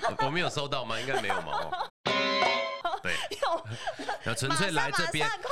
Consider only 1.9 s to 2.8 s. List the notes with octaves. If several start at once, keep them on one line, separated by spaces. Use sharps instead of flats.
G3 G#3 B3 C4 A#4 C#5 C6
C5 E5 F#5 A#5